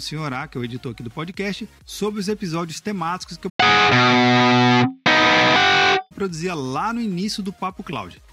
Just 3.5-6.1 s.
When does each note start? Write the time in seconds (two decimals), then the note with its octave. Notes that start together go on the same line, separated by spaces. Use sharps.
3.60 G#4 F#5
3.92 B2
5.07 B3 D#4
5.56 G4 F#5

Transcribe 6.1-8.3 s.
produzia lá no início do Papo Cloud.